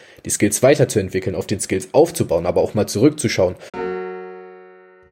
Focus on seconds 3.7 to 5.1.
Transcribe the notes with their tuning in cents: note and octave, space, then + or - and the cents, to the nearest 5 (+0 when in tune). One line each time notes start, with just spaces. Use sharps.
F#3 +0 A#4 -35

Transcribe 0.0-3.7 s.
die Skills weiterzuentwickeln, auf den Skills aufzubauen, aber auch mal zurückzuschauen